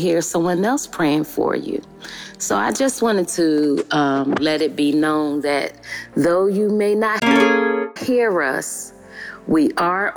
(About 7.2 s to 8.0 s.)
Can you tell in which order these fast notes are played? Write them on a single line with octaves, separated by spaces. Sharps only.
A#3 C#4 A4 C#5 G#4